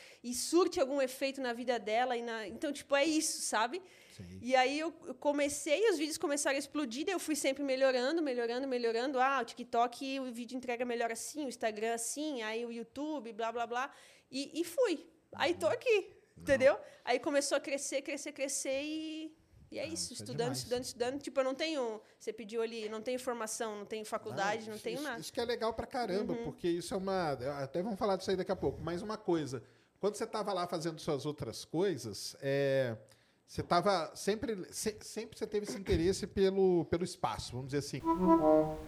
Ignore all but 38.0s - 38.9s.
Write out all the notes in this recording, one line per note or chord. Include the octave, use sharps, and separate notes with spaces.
E4
F#3
E4
D#3